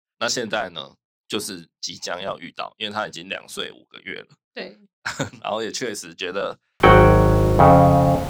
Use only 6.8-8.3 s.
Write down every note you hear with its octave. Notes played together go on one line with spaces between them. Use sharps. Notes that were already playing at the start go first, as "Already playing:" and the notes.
G#1 F#3 F#5 G5
F2 C#3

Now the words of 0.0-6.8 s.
那现在呢，就是即将要遇到，因为他已经两岁五个月了，对，然后也确实觉得